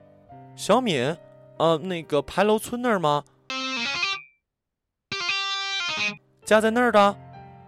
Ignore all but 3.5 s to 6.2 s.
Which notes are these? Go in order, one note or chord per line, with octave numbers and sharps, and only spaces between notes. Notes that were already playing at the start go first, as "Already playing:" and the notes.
Already playing: C4
A#3
C#4
F4
G4
G4
F4
G4
F4
D#4
G#3